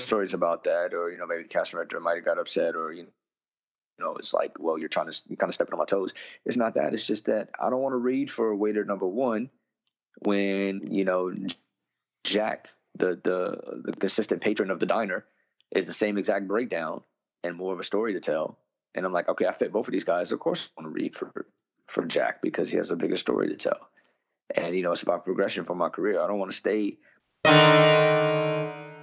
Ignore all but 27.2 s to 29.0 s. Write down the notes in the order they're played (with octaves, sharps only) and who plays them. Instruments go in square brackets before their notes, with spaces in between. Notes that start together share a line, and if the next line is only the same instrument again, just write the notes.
[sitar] D3 D#3 D#5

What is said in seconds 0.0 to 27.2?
stories about that, or, you know, maybe the casting director might have got upset or, you know, it's like, well, you're trying to you're kind of stepping on my toes. It's not that. It's just that I don't want to read for waiter number one when you know Jack, the the the consistent patron of the diner, is the same exact breakdown and more of a story to tell. And I'm like, okay, I fit both of these guys. Of course, I want to read for for Jack because he has a bigger story to tell. And you know, it's about progression for my career. I don't want to stay